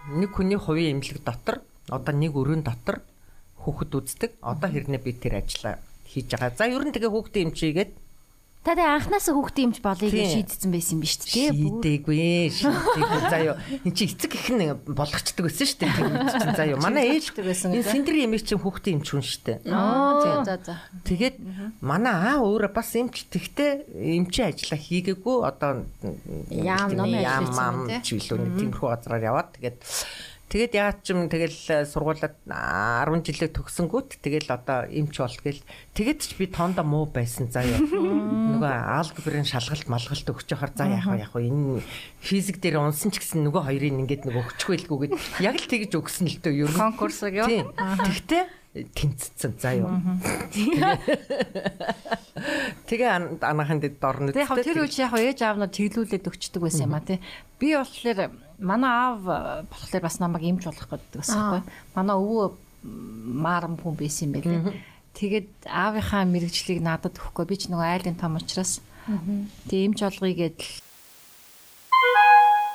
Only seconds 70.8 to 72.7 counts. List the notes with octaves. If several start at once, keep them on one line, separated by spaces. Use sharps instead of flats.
C6
B4
G#5